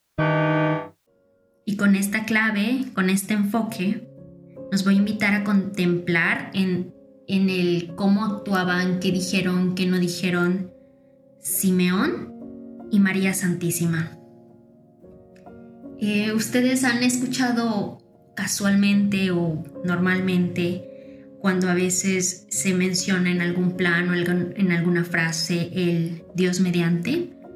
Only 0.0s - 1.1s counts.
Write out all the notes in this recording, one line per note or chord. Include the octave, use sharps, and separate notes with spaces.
G2 D#3 E3 D#4